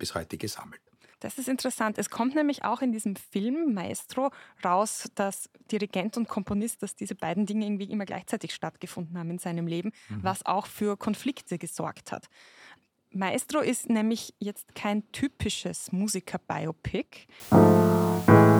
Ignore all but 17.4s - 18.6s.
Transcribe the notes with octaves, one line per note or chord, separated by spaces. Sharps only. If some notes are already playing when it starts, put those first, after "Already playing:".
G#2 F3 A3
A2 E3 G#3